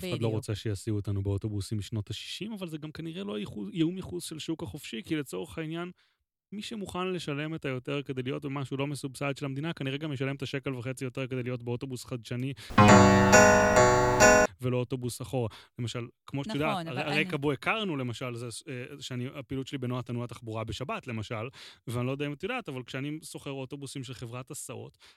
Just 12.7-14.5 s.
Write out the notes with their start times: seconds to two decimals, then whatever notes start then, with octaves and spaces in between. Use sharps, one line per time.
12.78 G#2
12.88 G2 B2
13.33 G#3 B3
13.77 B2
14.20 G#3 B3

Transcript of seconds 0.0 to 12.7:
אף אחד לא רוצה שיסיעו אותנו באוטובוסים משנות ה-60, אבל זה גם כנראה לא איום ייחוס של שוק החופשי, כי לצורך העניין... מי שמוכן לשלם את היותר כדי להיות במשהו לא מסובסד של המדינה, כנראה גם ישלם את השקל וחצי יותר כדי להיות באוטובוס חדשני